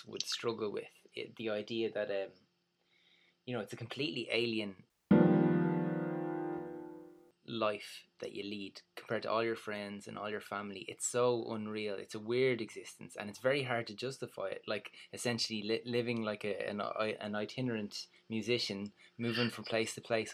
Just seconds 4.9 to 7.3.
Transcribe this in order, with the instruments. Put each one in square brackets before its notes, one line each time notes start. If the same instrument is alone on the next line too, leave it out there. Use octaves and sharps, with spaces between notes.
[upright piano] D#3 F3 G3 B3